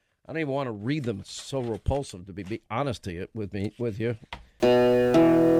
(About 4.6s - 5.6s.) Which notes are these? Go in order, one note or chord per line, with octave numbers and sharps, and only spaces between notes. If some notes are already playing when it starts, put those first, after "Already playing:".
B2
E3